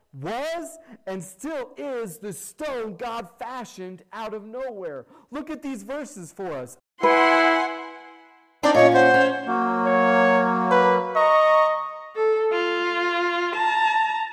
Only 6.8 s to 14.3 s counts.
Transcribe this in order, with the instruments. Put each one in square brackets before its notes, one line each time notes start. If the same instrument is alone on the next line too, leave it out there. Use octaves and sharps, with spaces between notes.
[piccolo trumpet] E4 [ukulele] B4 [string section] F#5 G#5 C6
[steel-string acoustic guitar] C4 D4 D#4 [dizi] D5
[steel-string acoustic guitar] A#2 C#4 [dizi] C#5 [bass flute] D#5
[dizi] C5 [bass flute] F#5
[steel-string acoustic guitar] C#4
[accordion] F#3 A#3
[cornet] C#5
B4
[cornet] D#5 [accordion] A#5 C#6
[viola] A4
F4
A5 A#5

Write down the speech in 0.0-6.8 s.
was and still is the stone God fashioned out of nowhere. Look at these verses for us.